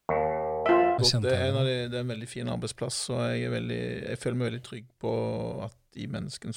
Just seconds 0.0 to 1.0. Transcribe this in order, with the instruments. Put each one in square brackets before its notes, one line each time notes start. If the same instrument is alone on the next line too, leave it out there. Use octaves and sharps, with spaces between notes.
[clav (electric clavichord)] D#2
[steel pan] F4 E5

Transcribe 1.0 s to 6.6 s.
er godt. Det er, en av de, det er en veldig fin arbeidsplass, og jeg, veldig, jeg føler meg veldig trygg på at de menneskene